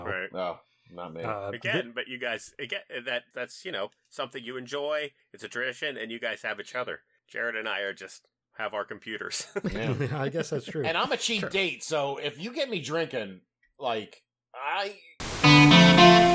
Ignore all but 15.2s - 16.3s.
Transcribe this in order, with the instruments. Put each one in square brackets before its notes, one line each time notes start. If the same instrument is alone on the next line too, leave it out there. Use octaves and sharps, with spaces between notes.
[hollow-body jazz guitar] D3 [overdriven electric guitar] B3
[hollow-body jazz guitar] F2 [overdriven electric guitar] A3
[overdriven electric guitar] A3 [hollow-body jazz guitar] F4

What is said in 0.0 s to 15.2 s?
right. oh, not me. Uh, Again, but you guys again that that's you know something you enjoy. It's a tradition, and you guys have each other. Jared and I are just have our computers. Yeah. I guess that's true. and I'm a cheap Sure. date, so if you get me drinking, like I,